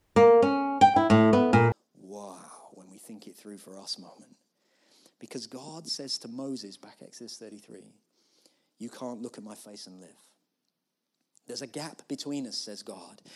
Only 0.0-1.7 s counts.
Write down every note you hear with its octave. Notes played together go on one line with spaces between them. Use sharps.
A#3
C#4
G5
E4
A2
B3
A#2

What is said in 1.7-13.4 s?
wow when we think it through for us moment. Because God says to Moses, back Exodus 33, You can't look at my face and live. There's a gap between us, says God.